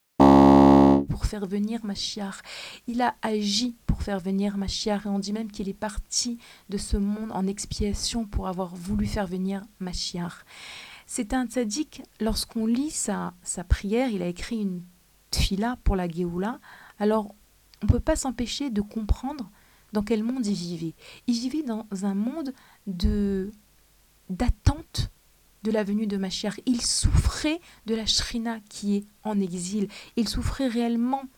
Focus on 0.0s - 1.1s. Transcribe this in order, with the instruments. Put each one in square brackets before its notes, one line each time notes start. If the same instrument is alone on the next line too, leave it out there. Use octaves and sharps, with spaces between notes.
[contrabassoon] C#2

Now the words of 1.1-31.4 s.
pour faire venir Machiar. Il a agi pour faire venir Machiar et on dit même qu'il est parti de ce monde en expiation pour avoir voulu faire venir Machiar. C'est un tzaddik, lorsqu'on lit sa, sa prière, il a écrit une fila pour la Géoula, alors on ne peut pas s'empêcher de comprendre dans quel monde il vivait. Il vivait dans un monde de d'attente de la venue de Mashiach. Il souffrait de la Shrina qui est en exil. Il souffrait réellement